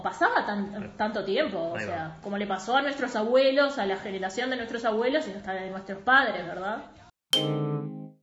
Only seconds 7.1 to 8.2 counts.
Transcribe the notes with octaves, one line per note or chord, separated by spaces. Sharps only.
D3 D#3 G#3 C4 G7